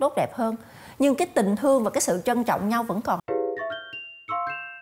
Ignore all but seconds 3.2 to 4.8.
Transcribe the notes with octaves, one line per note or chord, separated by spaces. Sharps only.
E4 G4 G#4 B4 C#5 F5
E5 C#6 A6 A#6
F6 G6 G7
F7
F5 C6 C#6 E6 C#7
G6 C7 E7 F7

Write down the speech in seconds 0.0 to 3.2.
tốt đẹp hơn. Nhưng cái tình thương và cái sự trân trọng nhau vẫn còn